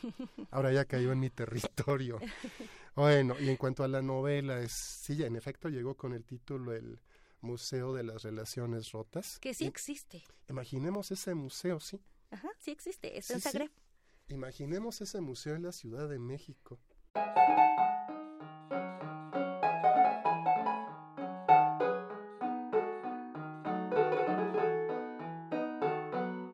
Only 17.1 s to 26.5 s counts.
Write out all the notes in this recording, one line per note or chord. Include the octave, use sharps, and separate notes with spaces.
G#3 E5 G#5
F#5 A5
D#4 G#5
F#5 A5
G#3 F#5 A5
D#4
D#3
F#3 C#4
D#3
F#3 C#4
E3 E5 G#5
D#5 F#5
A3 C#4 F#5
E5 G#5
E3 G#5 B5
F#5 A5
A3 C#4
G#5 B5
D#3
F#3 C#4
D#3 F#5 A5
F#3 C#4 G#4 B4
G#3
B3 D#4
G#3 F#4 A4
B3 D#4
D#3
F#3 A3 D#4
B4
D#3 F#4 A4
B4
F#4 A4
F#3 A3 D#4
E4 G#4
G#4
E3 F#4 A4
B3 D#4
E3
B3 D#4
D#3 F#4 A4
F#3 B3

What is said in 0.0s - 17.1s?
Ahora ya cayó en mi territorio. Bueno, y en cuanto a la novela, es, sí, en efecto llegó con el título El Museo de las Relaciones Rotas. Que sí existe. Imaginemos ese museo, sí. Ajá, sí existe, está en sí. Zagreb. Imaginemos ese museo en la Ciudad de México.